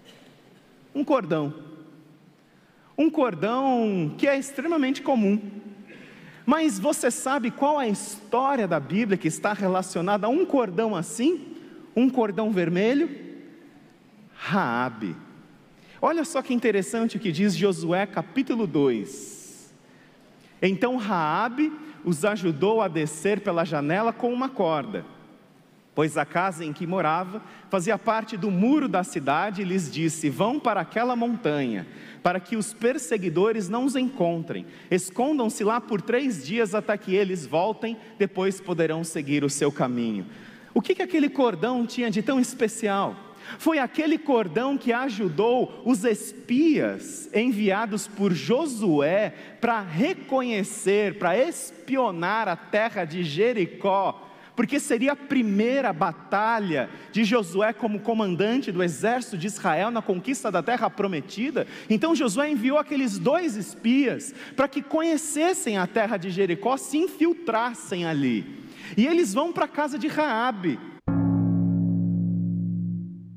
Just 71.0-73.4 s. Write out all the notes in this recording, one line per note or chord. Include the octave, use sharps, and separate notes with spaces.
A2 F3 C#4